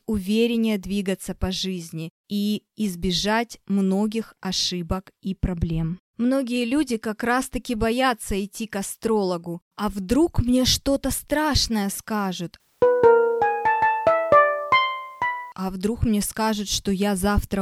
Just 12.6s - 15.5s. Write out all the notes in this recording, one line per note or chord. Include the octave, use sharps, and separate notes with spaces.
B4
A#4
G#5
A5
A5
E5
D5
C6
B5